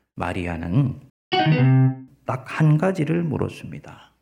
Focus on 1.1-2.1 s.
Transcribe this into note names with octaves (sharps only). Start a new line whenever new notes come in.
F#4
D#4
D#3
B3
C3